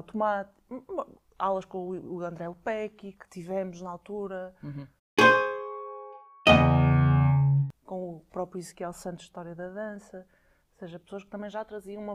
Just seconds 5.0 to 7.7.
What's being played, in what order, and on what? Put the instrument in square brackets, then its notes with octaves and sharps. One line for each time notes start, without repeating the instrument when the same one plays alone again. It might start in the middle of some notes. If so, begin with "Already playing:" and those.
[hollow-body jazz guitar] G#4 C5 [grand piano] C#6
[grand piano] E2 [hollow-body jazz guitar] C#3 D#5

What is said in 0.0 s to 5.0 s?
automática, aulas com o o André Lepecki que tivemos na altura, Uhum.